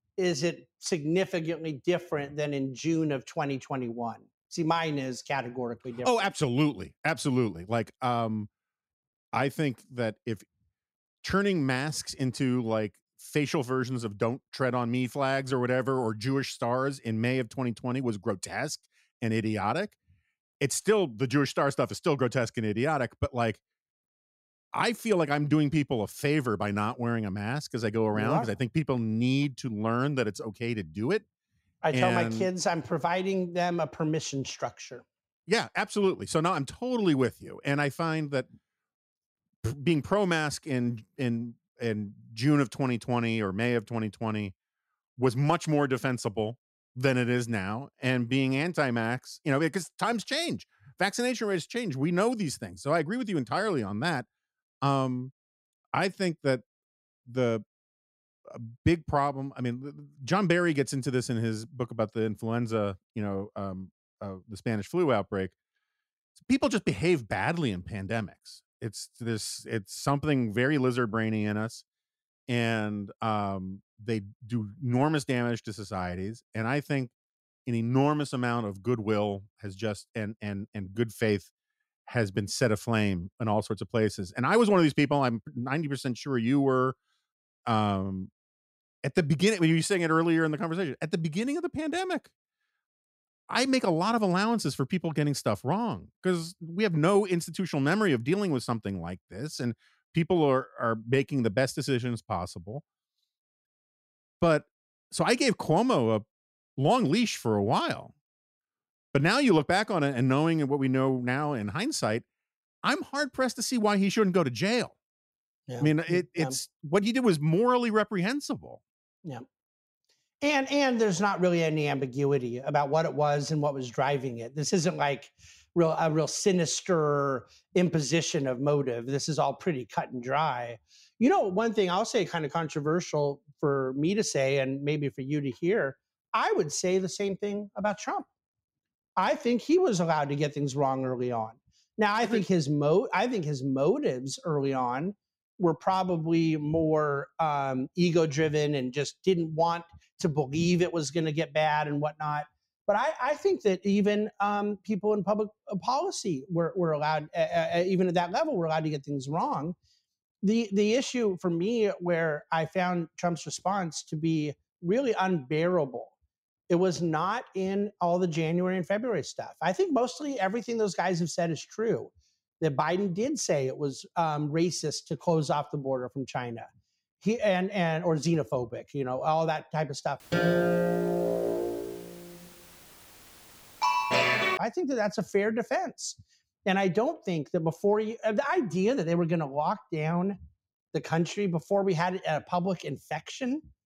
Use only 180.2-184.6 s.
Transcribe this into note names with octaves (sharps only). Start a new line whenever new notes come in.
A#1 F3
A5 B5 C#6
B2 G#3 D5
F#4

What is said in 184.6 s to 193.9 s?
I think that that's a fair defense, and I don't think that before you, uh, the idea that they were going to lock down the country before we had a public infection